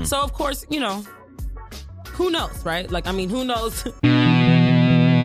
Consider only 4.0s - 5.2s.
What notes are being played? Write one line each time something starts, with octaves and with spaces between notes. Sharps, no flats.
B2 D4
E3
E3
E3
E3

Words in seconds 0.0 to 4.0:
So of course, you know, who knows, right? Like, I mean, who knows?